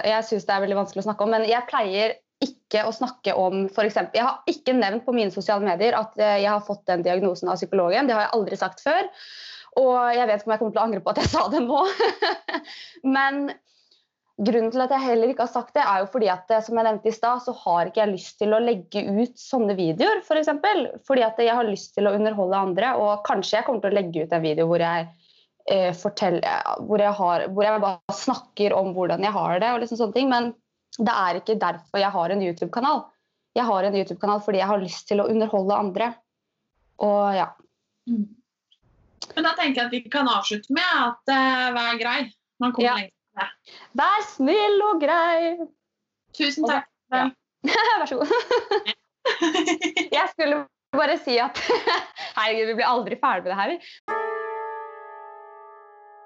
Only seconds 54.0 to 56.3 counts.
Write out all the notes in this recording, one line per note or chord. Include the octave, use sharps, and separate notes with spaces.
G#4 A4 D5 E5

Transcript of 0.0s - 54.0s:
Jeg syns det er veldig vanskelig å snakke om, men jeg pleier ikke å snakke om for eksempel, Jeg har ikke nevnt på mine sosiale medier at eh, jeg har fått den diagnosen av psykologen. Det har jeg aldri sagt før. Og jeg vet ikke om jeg kommer til å angre på at jeg sa det nå. men grunnen til at jeg heller ikke har sagt det, er jo fordi at eh, som jeg nevnte i stad, så har ikke jeg lyst til å legge ut sånne videoer, for eksempel. Fordi at jeg har lyst til å underholde andre, og kanskje jeg kommer til å legge ut en video hvor jeg eh, hvor jeg, har, hvor jeg bare snakker om hvordan jeg har det, og liksom sånne ting, men det er ikke derfor jeg har en YouTube-kanal. Jeg har en YouTube-kanal fordi jeg har lyst til å underholde andre. Og ja. Men da tenker jeg at vi kan avslutte med at uh, vær grei. Man kommer Ja. lenger med det. Vær snill og grei! Tusen takk. Ja. Vær så god. jeg skulle bare si at Herregud, vi blir aldri ferdig med det her.